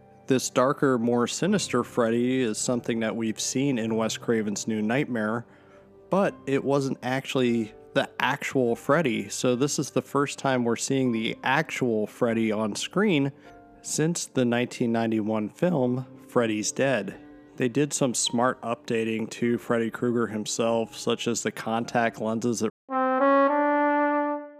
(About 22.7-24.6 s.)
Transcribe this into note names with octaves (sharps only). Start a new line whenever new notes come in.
C4
C#4
D4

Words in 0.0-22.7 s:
This darker, more sinister Freddy is something that we've seen in Wes Craven's New Nightmare, but it wasn't actually the actual Freddy, so this is the first time we're seeing the actual Freddy on screen since the 1991 film Freddy's Dead. They did some smart updating to Freddy Krueger himself, such as the contact lenses that